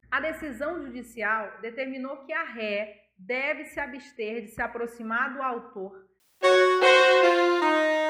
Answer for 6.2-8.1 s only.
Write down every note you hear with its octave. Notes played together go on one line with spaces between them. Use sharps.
F#4 C#5
F#4 C5
F4
D#4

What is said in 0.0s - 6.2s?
A decisão judicial determinou que a ré deve se abster de se aproximar do autor